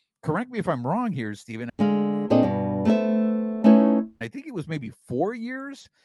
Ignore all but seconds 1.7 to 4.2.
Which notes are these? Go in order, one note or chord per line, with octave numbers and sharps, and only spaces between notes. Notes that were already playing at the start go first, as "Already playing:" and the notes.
D3 G#3 F5
A#2 C4 D4 G#4 A4 D#5
G2 B2
A3 B3 A4 C5 E5
A3 C#4 D#4 E4 B4 C#5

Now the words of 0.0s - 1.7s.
correct me if I'm wrong here, Stephen.